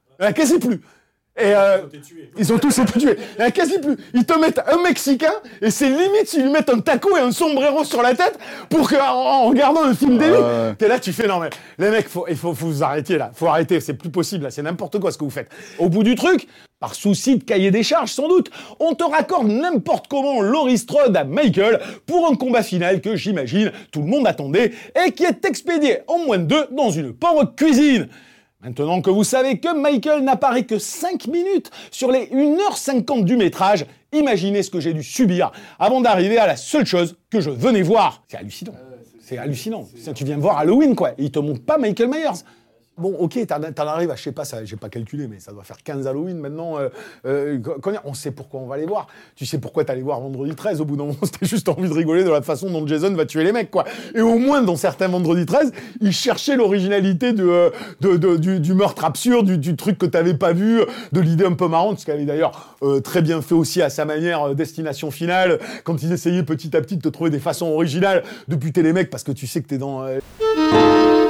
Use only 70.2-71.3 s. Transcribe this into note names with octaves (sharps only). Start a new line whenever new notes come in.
A4
D#4
F4 A4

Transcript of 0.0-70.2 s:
Il y en a plus? Et euh, ils ont tous été tués. Il y a quasi plus. Ils te mettent un Mexicain et c'est limite s'ils lui mettent un taco et un sombrero sur la tête pour que, en, en regardant un film d'élu, ouais. t'es là, tu fais non mais les mecs, faut, il faut, faut vous arrêter là. Faut arrêter, c'est plus possible là. C'est n'importe quoi ce que vous faites. Au bout du truc, par souci de cahier des charges sans doute, on te raccorde n'importe comment Laurie Strode à Michael pour un combat final que j'imagine tout le monde attendait et qui est expédié en moins de deux dans une pauvre cuisine. Maintenant que vous savez que Michael n'apparaît que 5 minutes sur les 1h50 du métrage, imaginez ce que j'ai dû subir avant d'arriver à la seule chose que je venais voir. C'est hallucinant. C'est hallucinant. Tu viens voir Halloween, quoi. Et ils te montrent pas Michael Myers. Bon, ok, t'en arrives à, je sais pas, j'ai pas calculé, mais ça doit faire 15 Halloween maintenant. euh, euh, on sait pourquoi on va les voir. Tu sais pourquoi t'allais voir vendredi 13 au bout d'un moment, c'était juste envie de rigoler de la façon dont Jason va tuer les mecs, quoi. Et au moins, dans certains vendredi 13, ils cherchaient l'originalité euh, du, meurtre absurde, du, truc que t'avais pas vu, de l'idée un peu marrante, ce qu'avait d'ailleurs très bien fait aussi à sa manière Destination Finale, quand ils essayaient petit à petit de te trouver des façons originales de buter les mecs parce que tu sais que t'es dans,